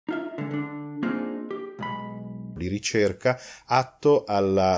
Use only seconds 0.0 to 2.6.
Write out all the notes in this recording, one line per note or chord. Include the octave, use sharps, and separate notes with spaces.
D#4 F4 E5
D3 G#3
D3 D4
A#3 C4 D4 D#4 F4 G#4
G4
B1 G#3 B5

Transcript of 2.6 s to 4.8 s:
di ricerca atto alla